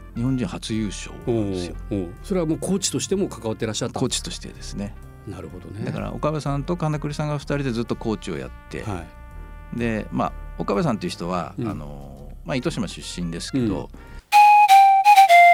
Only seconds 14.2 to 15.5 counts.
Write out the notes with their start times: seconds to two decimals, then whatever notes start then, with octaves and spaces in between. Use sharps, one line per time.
14.33 G#5
14.68 G5
15.04 G#5
15.16 G5
15.28 F5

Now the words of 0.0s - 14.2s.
日本人初優勝なんですよ。それはもうコーチとしても関わってらっしゃったコーチとしてですねなるほどね。だから岡部さんと金栗さんが2人でずっとコーチをやって、は い、でまあ岡部さんっていう人は、うん、あのまあ、糸島出身ですけど、うん、